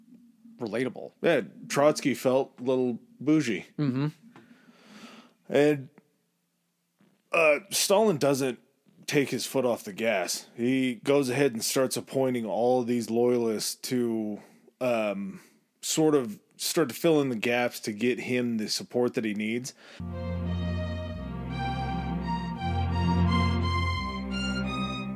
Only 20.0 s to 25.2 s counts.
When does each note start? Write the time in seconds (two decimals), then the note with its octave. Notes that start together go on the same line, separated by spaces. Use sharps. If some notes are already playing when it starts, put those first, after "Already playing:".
Already playing: F2 C3 F3 A#3
20.12 C5
20.46 D#5
21.17 C2 C3 F3 A#3
21.52 G5
22.23 A#5
22.58 F2 C3 F3 A#3 G5
22.93 A#5
23.28 C6
23.63 C6
23.98 C2 C3 G3
24.34 F6
24.68 D#6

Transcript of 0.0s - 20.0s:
relatable. Yeah, Trotsky felt a little bougie. Mm-hmm. And uh, Stalin doesn't take his foot off the gas. He goes ahead and starts appointing all of these loyalists to um, sort of start to fill in the gaps to get him the support that he needs.